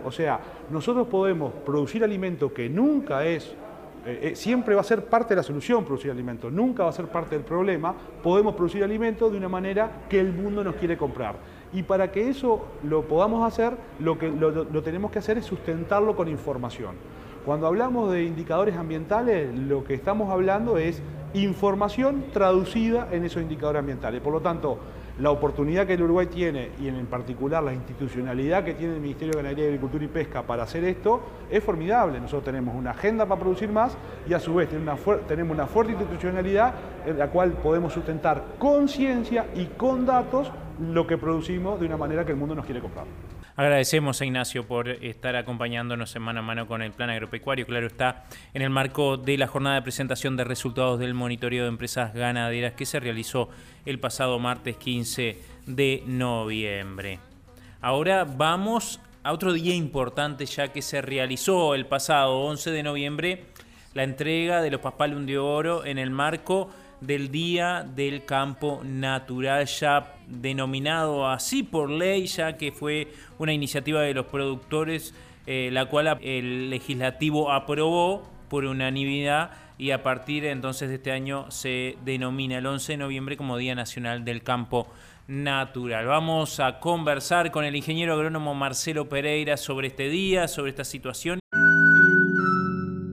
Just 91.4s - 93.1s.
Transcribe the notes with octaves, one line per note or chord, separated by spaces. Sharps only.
G2 E3 A3 C#4 F#6
F#3 A3 C#4 F#4
F#6
F#2 C#3 F#3 A3 E6